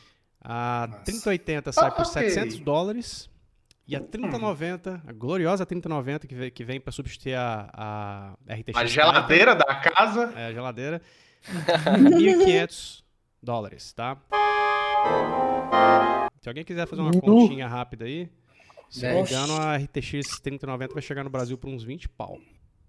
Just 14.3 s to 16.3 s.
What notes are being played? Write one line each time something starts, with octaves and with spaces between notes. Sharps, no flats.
G#4 D5 G#5 C6
E2 A#2 D#3 A4 C5 B5
E2 C4
A2 A#3 C4 F4 D#5 C6
G4 G#5